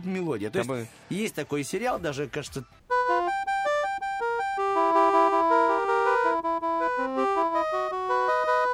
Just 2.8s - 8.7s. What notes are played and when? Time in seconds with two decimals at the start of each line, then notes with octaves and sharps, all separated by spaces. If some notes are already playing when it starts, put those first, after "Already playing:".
2.90 B4
3.09 F4
3.27 G5
3.47 G5
3.65 D5
3.83 G5
4.01 G5
4.20 A#4
4.39 G5
4.58 G4
4.76 E4
4.95 G4
5.13 E4
5.32 E4
5.50 A#4
5.69 G4
5.88 A#4
6.05 B4
6.24 E4
6.44 E4
6.62 E4
6.80 B4
6.98 C4
7.17 G4
7.36 E4
7.55 D#5
7.73 F#4
7.91 F#4
8.09 B4
8.28 D#5
8.47 B4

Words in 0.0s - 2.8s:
мелодия. То Как есть есть такой сериал, даже, кажется,